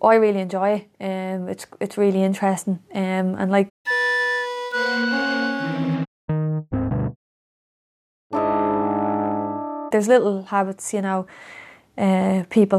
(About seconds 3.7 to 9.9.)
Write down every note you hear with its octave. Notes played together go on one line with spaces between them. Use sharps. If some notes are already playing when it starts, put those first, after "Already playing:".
B4 A6
A#3 B4 C5 F#5 F#6
C#4
D#3 E3 C4
D#3
D1 G#2 C4
D2 G2 B2
G#2 D4 E4 D#5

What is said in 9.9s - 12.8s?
there's little habits, you know, uh, people